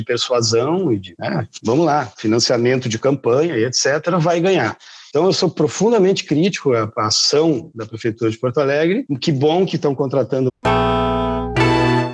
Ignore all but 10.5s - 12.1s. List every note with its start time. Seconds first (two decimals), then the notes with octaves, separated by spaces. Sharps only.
10.65 A#1 A3 B3 G#4 A4 G5
11.56 B2 E4 G4 A4 A5